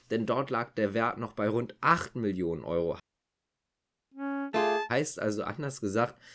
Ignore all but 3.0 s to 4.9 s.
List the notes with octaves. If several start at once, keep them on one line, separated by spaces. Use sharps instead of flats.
C#4
A3 F4 G4 G#4 A5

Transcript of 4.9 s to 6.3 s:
Heißt also anders gesagt,